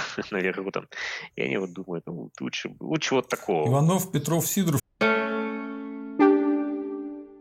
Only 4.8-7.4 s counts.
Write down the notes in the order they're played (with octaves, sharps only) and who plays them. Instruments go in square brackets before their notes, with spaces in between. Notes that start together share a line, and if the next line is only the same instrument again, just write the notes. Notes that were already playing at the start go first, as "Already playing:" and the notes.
[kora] A3 C#4
[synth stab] D4 G4